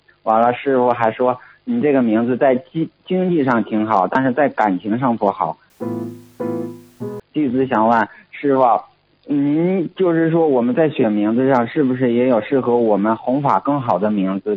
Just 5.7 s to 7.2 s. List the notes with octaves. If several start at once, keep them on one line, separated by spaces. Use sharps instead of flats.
A2 E3 B3 F4 B4
A2 E3 B3 F4 B4
B2 G#3 B3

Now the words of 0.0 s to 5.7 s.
完了，师傅还说你这个名字在经经济上挺好，但是在感情上不好。